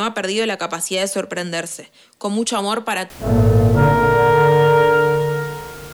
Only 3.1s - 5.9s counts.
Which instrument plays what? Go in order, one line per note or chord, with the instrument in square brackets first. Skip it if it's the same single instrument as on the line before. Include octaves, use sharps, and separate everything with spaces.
[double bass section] G#1 A#2 A3
[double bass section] D3 [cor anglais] A#4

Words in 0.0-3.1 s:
ha perdido la capacidad de sorprenderse, con mucho amor para